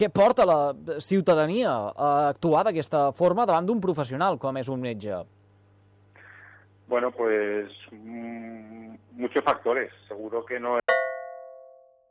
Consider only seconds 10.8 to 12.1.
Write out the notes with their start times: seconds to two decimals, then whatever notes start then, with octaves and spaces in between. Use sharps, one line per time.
10.88 C5 E5 F5 C#6